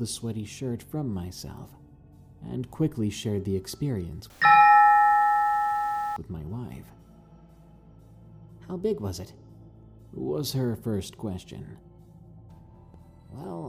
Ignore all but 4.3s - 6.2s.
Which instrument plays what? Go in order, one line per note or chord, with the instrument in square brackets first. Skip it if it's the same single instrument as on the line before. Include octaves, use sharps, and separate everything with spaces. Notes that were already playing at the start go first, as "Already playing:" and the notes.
[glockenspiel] G#5 E6 A6 A#6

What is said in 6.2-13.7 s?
with my wife. How big was it? was her first question. Well,